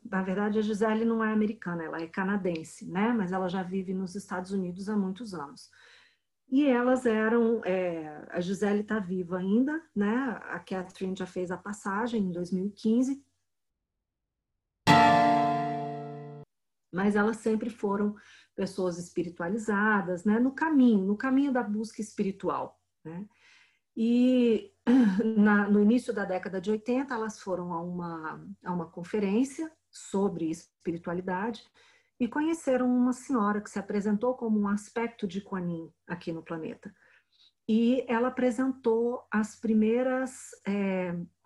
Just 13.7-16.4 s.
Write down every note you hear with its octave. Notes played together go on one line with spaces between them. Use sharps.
D3 A#3 A#4 E5 F5 A5